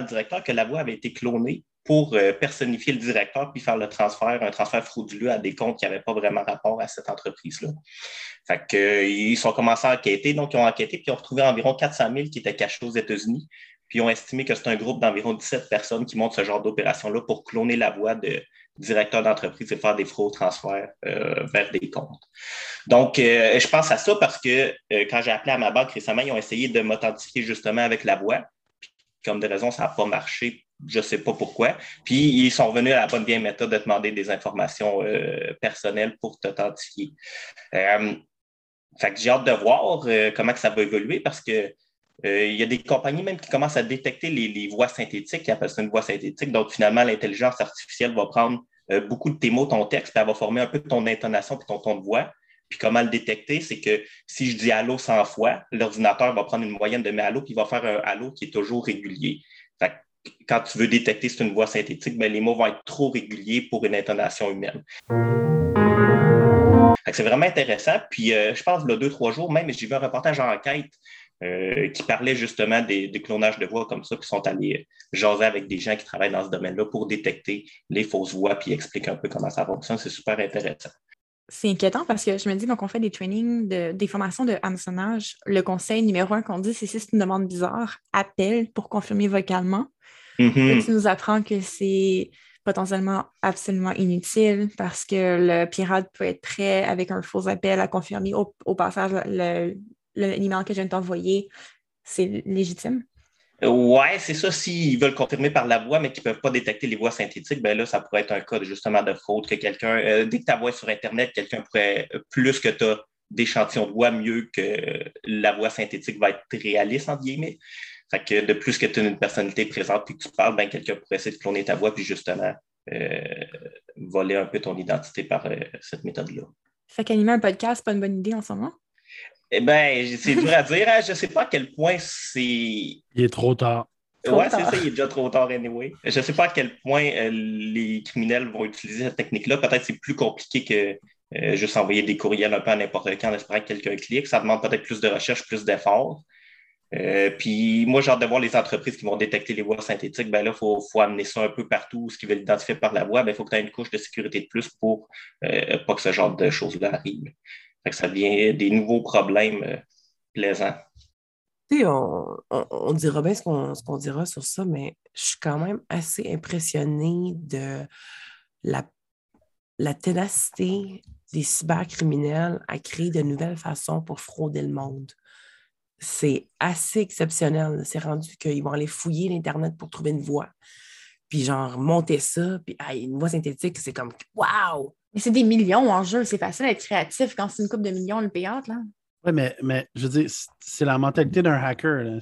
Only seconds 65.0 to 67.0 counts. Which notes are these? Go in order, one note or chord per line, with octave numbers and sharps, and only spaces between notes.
A#2 A#3
C3
D#3
F2
A#2
G#2 G#3
G#3
A#2
G#3
C3 A#3
D#3
A#2
C3 A#3
G#2
F2
G#2
A#3 C4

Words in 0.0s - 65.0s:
directeur, que la voix avait été clonée pour euh, personnifier le directeur puis faire le transfert, un transfert frauduleux à des comptes qui n'avaient pas vraiment rapport à cette entreprise-là. Fait ils sont commencés à enquêter, donc ils ont enquêté puis ils ont retrouvé environ 400 000 qui étaient cachés aux États-Unis. Puis ils ont estimé que c'est un groupe d'environ 17 personnes qui montent ce genre d'opération-là pour cloner la voix de directeur d'entreprise et faire des fraudes transferts euh, vers des comptes. Donc, euh, je pense à ça parce que euh, quand j'ai appelé à ma banque récemment, ils ont essayé de m'authentifier justement avec la voix. Puis, comme de raison, ça n'a pas marché. Je ne sais pas pourquoi. Puis, ils sont revenus à la bonne vieille méthode de demander des informations euh, personnelles pour t'authentifier. Euh, fait que j'ai hâte de voir euh, comment que ça va évoluer parce que il y a des compagnies même qui commencent à détecter les, voix synthétiques, qui appellent ça une voix synthétique. Donc, finalement, l'intelligence artificielle va prendre beaucoup de tes mots, ton texte, puis elle va former un peu ton intonation puis ton ton de voix. Puis comment le détecter, c'est que si je dis allô 100 fois, l'ordinateur va prendre une moyenne de mes allô, puis il va faire un allô qui est toujours régulier. Fait que quand tu veux détecter si c'est une voix synthétique, ben, les mots vont être trop réguliers pour une intonation humaine.